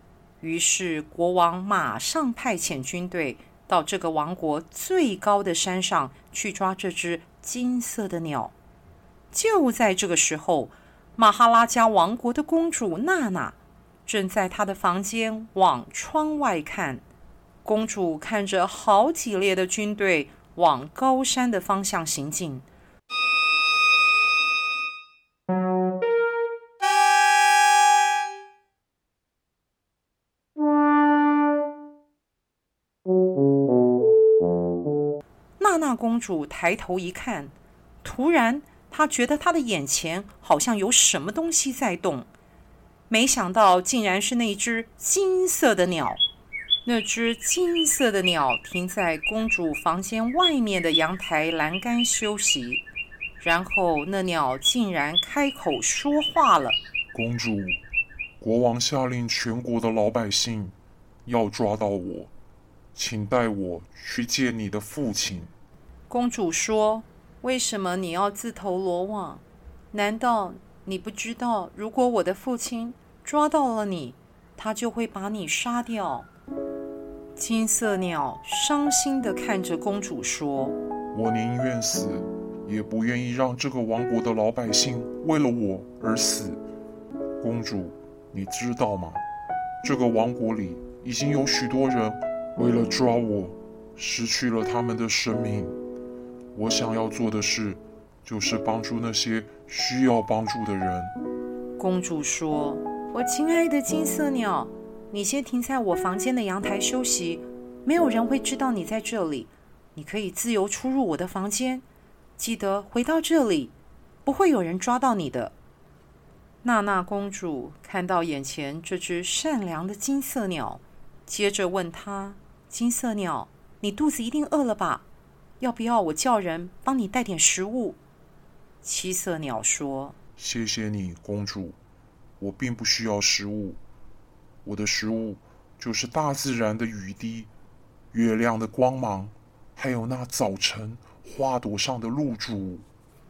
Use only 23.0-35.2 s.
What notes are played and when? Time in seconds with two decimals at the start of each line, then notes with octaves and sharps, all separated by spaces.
23.12 D#6 E7
25.49 F#3
26.02 A#4
26.83 G4 G#5
30.59 D4
33.07 F#3
33.36 C#3
33.68 B2
34.00 A4
34.40 F2
34.85 D3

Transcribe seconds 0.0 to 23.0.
于是，国王马上派遣军队到这个王国最高的山上去抓这只金色的鸟。就在这个时候，马哈拉加王国的公主娜娜正在她的房间往窗外看。公主看着好几列的军队往高山的方向行进。